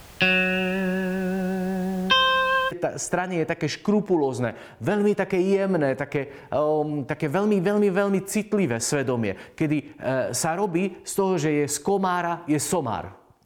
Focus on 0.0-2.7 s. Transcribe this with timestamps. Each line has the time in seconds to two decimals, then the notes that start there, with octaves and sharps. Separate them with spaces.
0.22 F#3
2.11 C5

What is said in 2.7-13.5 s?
strane je také škrupulózne, veľmi také jemné, také, um, také veľmi, veľmi, veľmi citlivé svedomie, kedy uh, sa robí z toho, že je z komára, je somár.